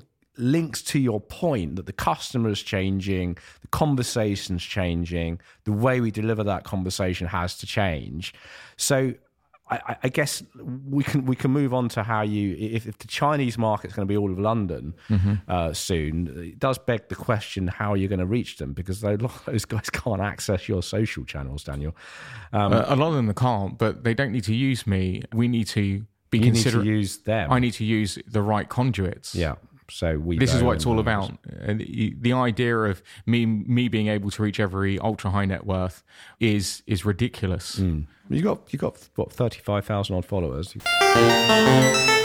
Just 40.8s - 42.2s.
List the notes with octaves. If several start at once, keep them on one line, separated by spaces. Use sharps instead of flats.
F5
G4
A#2
A#5
A3
C3
B6
E6
A4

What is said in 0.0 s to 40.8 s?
of links to your point that the customer is changing, the conversation's changing, the way we deliver that conversation has to change. So. I, I guess we can we can move on to how you if, if the Chinese market's going to be all of London uh, soon, it does beg the question how you're going to reach them because a lot of those guys can't access your social channels, Daniel. Um, Uh, a lot of them can't, but they don't need to use me. We need to be you need to use them. I need to use the right conduits. yeah. So we. This is what it's all about. And the idea of me me being able to reach every ultra high net worth is is ridiculous. You got you got what thirty five thousand odd followers. You